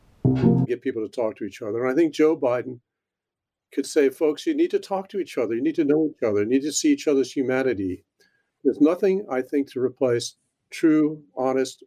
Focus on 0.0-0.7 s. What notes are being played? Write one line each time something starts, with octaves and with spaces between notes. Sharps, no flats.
C2
C3 F3 A#3